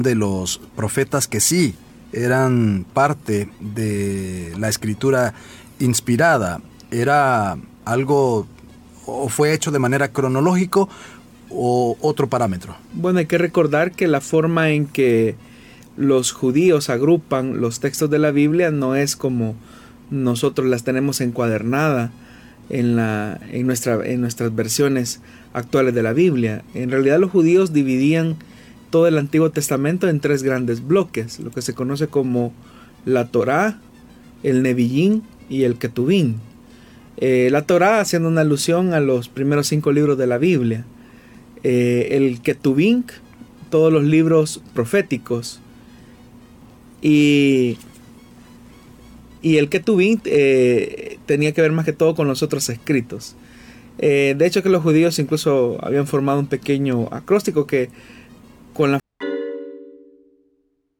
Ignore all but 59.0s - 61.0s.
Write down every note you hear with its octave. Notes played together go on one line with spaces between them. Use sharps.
C#4 D4 G4 A#4 C#5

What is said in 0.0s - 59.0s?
de los profetas que sí eran parte de la escritura inspirada? ¿Era algo o fue hecho de manera cronológico o otro parámetro? Bueno, hay que recordar que la forma en que los judíos agrupan los textos de la Biblia no es como nosotros las tenemos encuadernada en, la, en, nuestra, en nuestras versiones actuales de la Biblia. En realidad los judíos dividían todo el Antiguo Testamento en tres grandes bloques, lo que se conoce como la Torá, el Nebillín y el Ketubín. Eh, la Torá haciendo una alusión a los primeros cinco libros de la Biblia. Eh, el Ketubín, todos los libros proféticos. Y, y el Ketubín eh, tenía que ver más que todo con los otros escritos. de hecho que los judíos incluso habían formado un pequeño acróstico que con la